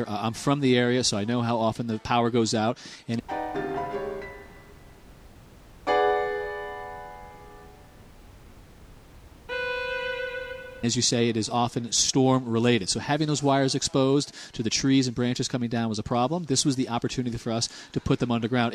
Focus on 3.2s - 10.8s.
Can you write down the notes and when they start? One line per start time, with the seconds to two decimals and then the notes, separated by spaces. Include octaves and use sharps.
3.28 D#4 B4 D5 F#5 G5 A#5
3.54 D2 C3 D#3 F4 G4 A6
3.74 F#1 F5 B5
3.91 G#3 G4 C#5
4.22 B6
5.87 G#4 B4 D5 F#5 D6
9.49 B4 C5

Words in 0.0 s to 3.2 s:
Uh, I'm from the area, so I know how often the power goes out, and